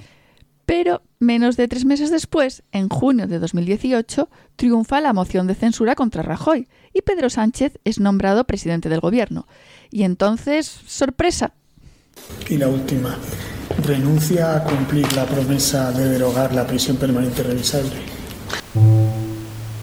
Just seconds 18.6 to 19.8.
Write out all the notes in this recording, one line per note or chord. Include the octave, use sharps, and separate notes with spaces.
A2